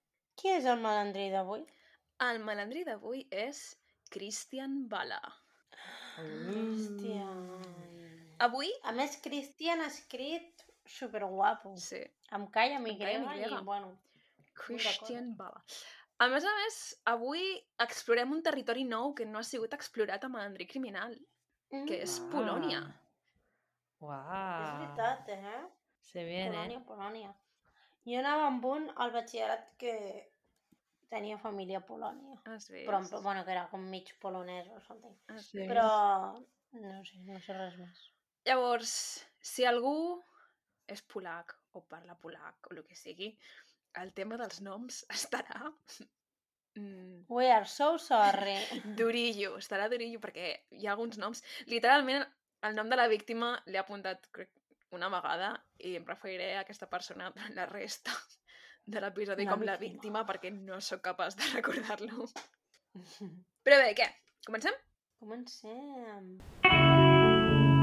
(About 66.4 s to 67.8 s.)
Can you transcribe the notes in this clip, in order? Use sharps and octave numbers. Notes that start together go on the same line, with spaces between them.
F#4
F#1 E4
F#3
A3
F#1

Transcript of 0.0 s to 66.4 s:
qui és el malandrí d'avui? El malandrí d'avui és Christian Bala. Cristian. Avui, A més, Cristian ha escrit superguapo. sí, Amb K i amb Y, Amb K i amb bueno, Christian Bala. A més a més, avui explorem un territori nou que no ha sigut explorat a malandrí criminal, que és Ah. Polònia. Uau. És veritat, eh? Se viene. Polònia, Polònia. Jo anava amb un al batxillerat que tenia família a Polònia. Però, en- bueno, que era com mig polonès o something. Però, no sé, no sé res més. Llavors, si algú és polac o parla polac o el que sigui, el tema dels noms estarà mm, We are so sorry. durillo, estarà durillo perquè hi ha alguns noms. Literalment, el nom de la víctima l'he apuntat crec, una vegada i em referiré a aquesta persona durant la resta de l'episodi La com la víctima. víctima perquè no sóc capaç de recordar-lo. Però bé, què? Comencem? Comencem.